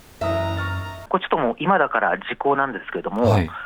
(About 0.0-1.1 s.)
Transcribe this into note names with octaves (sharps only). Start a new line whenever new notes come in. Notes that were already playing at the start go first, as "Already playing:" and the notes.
F#1 F#2 E3 D#4 E5 A#5 D#6
C#6 F6 A6